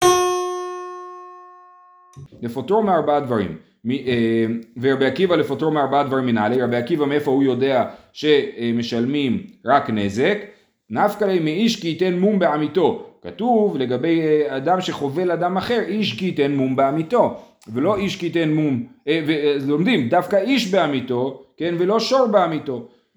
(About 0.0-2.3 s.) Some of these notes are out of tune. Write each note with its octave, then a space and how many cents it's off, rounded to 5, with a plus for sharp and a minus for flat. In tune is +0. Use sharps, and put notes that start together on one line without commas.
F#4 -45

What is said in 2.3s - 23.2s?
לפוטרו מארבעה דברים. אה, ורבי עקיבא לפוטרו מארבעה דברים מנהלי, רבי עקיבא מאיפה הוא יודע שמשלמים רק נזק? נפקא ליה מאיש כי ייתן מום בעמיתו. כתוב לגבי אה, אדם שחובל אדם אחר, איש כי ייתן מום בעמיתו. ולא איש כי ייתן מום, אה, ולומדים דווקא איש בעמיתו, כן, ולא שור בעמיתו.